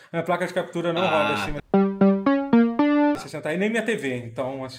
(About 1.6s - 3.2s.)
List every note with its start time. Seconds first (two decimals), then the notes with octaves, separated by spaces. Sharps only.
1.74 G3
2.01 G3
2.26 C#4
2.53 A#3
2.79 D4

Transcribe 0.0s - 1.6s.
Minha placa de captura não ah, roda acima tá.